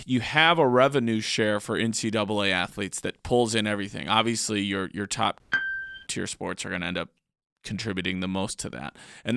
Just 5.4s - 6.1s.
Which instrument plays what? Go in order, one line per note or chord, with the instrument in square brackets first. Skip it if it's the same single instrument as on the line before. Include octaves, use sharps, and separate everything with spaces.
[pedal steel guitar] G6